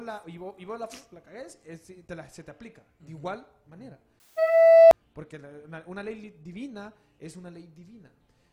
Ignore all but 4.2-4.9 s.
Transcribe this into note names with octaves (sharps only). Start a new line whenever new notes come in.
E5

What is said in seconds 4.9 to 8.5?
porque la- una, una ley divina es una ley divina.